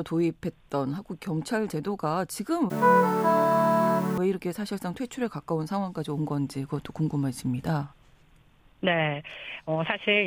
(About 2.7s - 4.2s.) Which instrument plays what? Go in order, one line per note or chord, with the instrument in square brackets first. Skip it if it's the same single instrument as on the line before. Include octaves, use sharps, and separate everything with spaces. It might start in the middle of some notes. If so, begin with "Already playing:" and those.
Already playing: [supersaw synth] D3 F#3 A3
[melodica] B4
A4
E4